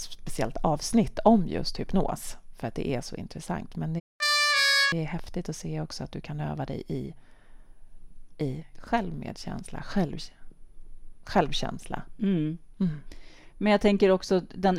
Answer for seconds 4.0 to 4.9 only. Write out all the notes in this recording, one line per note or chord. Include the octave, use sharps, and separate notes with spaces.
D5
C#5